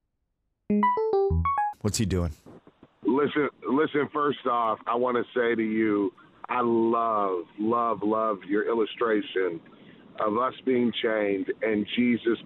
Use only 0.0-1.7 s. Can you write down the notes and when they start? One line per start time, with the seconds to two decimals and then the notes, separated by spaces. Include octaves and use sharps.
0.70 G#3
0.83 B5
0.97 A4
1.13 G4
1.30 E2
1.45 C#6
1.58 G#5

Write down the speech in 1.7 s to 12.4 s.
What's he doing? Listen, listen. First off, I want to say to you, I love, love, love your illustration of us being chained and Jesus